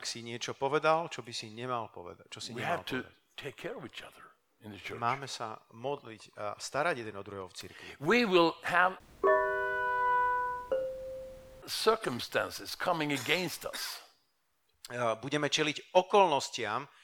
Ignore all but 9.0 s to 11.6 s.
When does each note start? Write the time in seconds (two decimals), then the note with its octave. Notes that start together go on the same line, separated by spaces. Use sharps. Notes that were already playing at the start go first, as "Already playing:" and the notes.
9.24 G4 B4 D#5
10.72 C5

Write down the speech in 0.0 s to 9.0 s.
si niečo povedal, čo by si nemal povedať. Čo si We nemal have to povedať. take care of each other in the church. Máme sa modliť a starať jeden o druhého v cirkvi. We will have